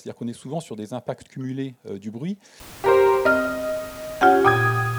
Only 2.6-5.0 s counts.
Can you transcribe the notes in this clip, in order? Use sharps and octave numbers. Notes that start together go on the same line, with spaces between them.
G4 A#4 C5
C4 D#5 F6
C#4 F4 G4 F#5
A#2 G5 D#6 G#6